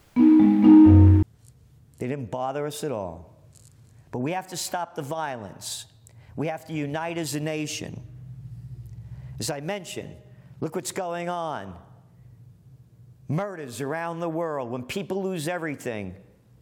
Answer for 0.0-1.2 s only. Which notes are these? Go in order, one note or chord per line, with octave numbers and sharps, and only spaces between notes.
B3 D#4
G#3
B3 D#4
F#2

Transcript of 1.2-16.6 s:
they didn't bother us at all. But we have to stop the violence. We have to unite as a nation. As I mentioned, look what's going on. Murders around the world. When people lose everything